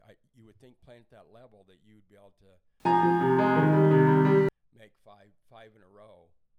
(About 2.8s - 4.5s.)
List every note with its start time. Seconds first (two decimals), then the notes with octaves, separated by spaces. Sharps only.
2.85 F3 G#5 A#5
3.03 F3
3.20 C3
3.38 G#3
3.56 D#3
3.73 G3
3.91 C3
4.07 G3
4.25 G3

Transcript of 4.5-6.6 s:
make five five in a row